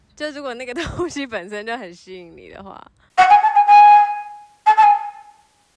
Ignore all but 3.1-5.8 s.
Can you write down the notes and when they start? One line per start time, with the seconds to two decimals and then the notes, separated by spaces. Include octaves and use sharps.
3.18 F#5
3.30 G#5
3.43 A5
3.55 G#5
3.67 G#5
4.67 A5
4.77 A5
4.83 G#5